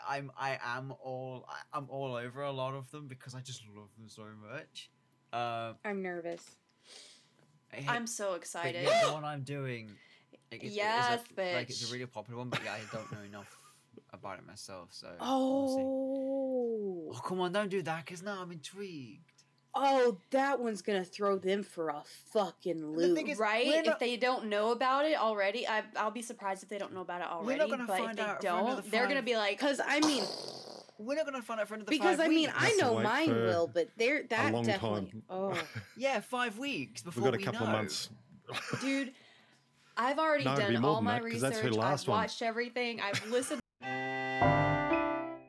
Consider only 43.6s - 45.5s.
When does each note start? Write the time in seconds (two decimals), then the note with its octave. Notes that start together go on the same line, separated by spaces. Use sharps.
43.82 C3 G4
44.41 G#1 D3 D4 D5 F5 B5
44.90 E4 D#7